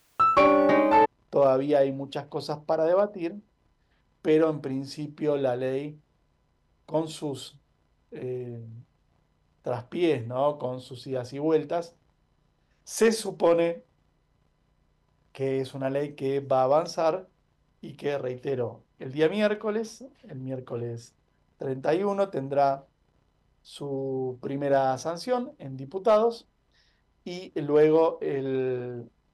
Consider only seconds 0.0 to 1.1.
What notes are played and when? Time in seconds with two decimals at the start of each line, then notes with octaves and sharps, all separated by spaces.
0.20 E6
0.37 G3 C#4 D4 C#6 D7
0.69 G#3 D#4
0.91 A4 A5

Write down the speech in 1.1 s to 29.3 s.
todavía hay muchas cosas para debatir, pero en principio la ley con sus eh, traspiés, ¿no? con sus idas y vueltas, se supone que es una ley que va a avanzar y que, reitero, el día miércoles, el miércoles 31, tendrá su primera sanción en diputados y luego